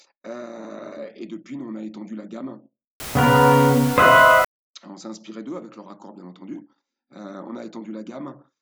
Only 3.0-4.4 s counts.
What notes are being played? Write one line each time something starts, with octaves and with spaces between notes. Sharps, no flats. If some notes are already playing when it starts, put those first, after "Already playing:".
C#3 B3 A#4
C5 D#5 E5 F#5 B5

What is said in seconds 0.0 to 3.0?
Euh, et depuis, nous, on a étendu la gamme.